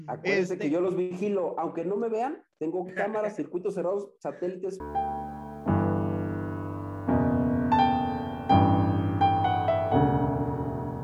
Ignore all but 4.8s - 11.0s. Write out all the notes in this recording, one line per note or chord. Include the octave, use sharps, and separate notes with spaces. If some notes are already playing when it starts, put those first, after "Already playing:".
Already playing: D2 D3
G5
G1 G2 E3
F#1 E2 B2
A5
G5
A1 G2 E3 G5
G5
F#5
E5
E1 D2 C#3 F#5